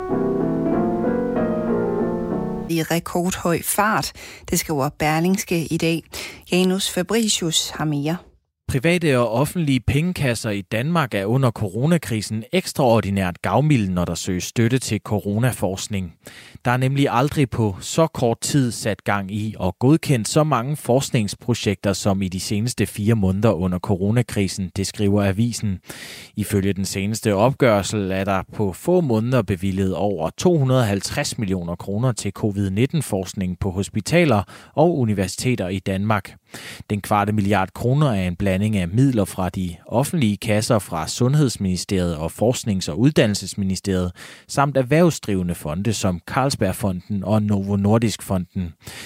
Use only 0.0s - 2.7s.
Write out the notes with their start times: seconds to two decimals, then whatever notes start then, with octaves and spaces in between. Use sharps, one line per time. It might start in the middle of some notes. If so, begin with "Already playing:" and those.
Already playing: F#4
0.09 C3 E3 G3 A#3
0.40 C3 E3 A3
0.66 E4
0.71 A2 F3 A#3 F4
1.03 C#3 F#3 A#3 B4
1.35 A2 F3 A#3 D#5
1.51 D#5
1.67 A#2 F3 G#3 A#4
1.83 G4
1.98 A#2 F3 A3 A4
2.30 D#3 F#3 A3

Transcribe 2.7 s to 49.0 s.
i rekordhøj fart. Det skriver Berlingske i dag. Janus Fabricius har mere. Private og offentlige pengekasser i Danmark er under coronakrisen ekstraordinært gavmilde, når der søges støtte til coronaforskning. Der er nemlig aldrig på så kort tid sat gang i og godkendt så mange forskningsprojekter som i de seneste fire måneder under coronakrisen, det skriver avisen. Ifølge den seneste opgørelse er der på få måneder bevillet over 250 millioner kroner til covid-19-forskning på hospitaler og universiteter i Danmark. Den kvarte milliard kroner er en blanding af midler fra de offentlige kasser fra Sundhedsministeriet og Forsknings- og Uddannelsesministeriet, samt erhvervsdrivende fonde som Carlsbergfonden og Novo Nordisk Fonden.